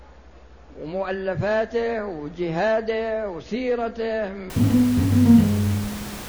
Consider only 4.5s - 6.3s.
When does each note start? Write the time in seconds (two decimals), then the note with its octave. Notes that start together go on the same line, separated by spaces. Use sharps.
4.56 G#2 B3
4.63 C#4
4.70 B3
4.97 G2 C#4
5.12 B3
5.25 A#3
5.38 G2 G#3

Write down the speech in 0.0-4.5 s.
ومؤلفاته وجهاده وسيرته